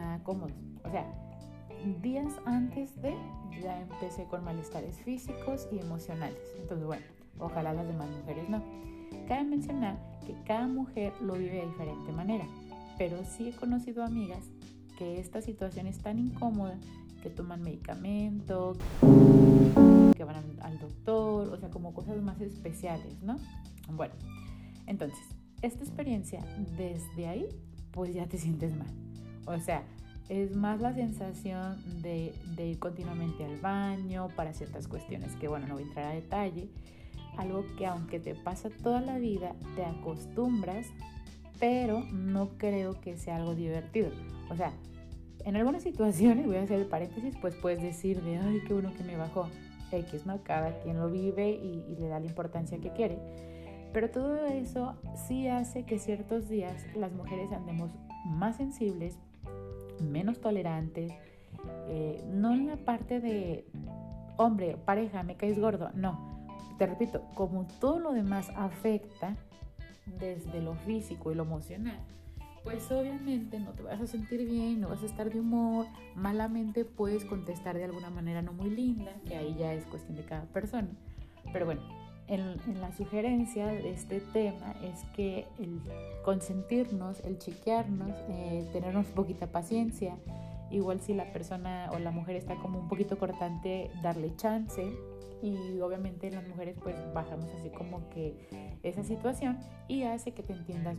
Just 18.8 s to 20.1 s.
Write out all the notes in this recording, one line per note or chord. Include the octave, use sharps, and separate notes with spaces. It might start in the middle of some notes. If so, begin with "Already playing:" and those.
C3 D#3 G#3 C#4
F#3 A3 C#4